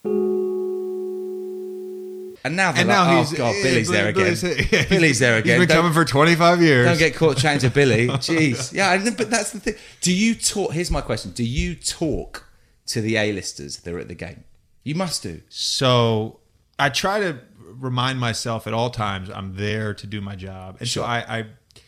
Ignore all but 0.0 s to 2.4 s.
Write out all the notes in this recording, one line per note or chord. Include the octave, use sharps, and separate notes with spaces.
G#3 F#4 G#4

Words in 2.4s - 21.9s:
And now they're like, oh, God, Billy's there again. Billy's there again. He's been Don't- coming for 25 years. Don't get caught chatting to Billy. Jeez. Yeah, but that's the thing. Do you talk? Here's my question. Do you talk to the A-listers that are at the game? You must do. So I try to remind myself at all times I'm there to do my job, and Sure. so I, I